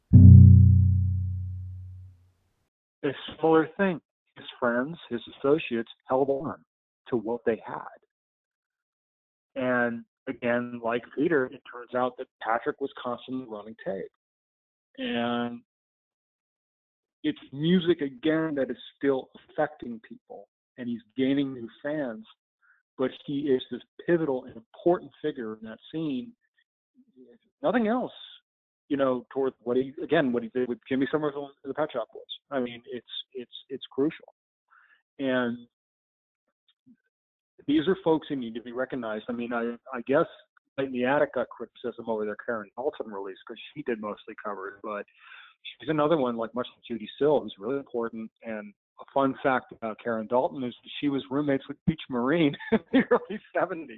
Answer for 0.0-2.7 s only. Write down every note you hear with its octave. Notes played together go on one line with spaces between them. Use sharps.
F#2 B2